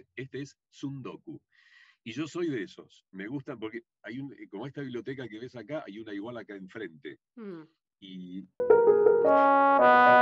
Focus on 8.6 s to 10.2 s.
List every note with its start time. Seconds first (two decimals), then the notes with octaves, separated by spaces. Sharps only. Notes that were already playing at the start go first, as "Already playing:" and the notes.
Already playing: B4
8.70 A#4
8.87 G#4
9.06 A#4
9.24 C#4 D#5
9.79 B3 D#5
10.06 D#5